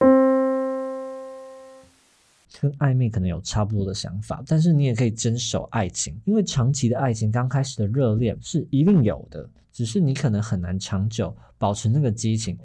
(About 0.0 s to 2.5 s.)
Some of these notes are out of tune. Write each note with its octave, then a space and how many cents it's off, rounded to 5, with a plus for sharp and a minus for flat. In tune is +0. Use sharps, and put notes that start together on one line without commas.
C4 +15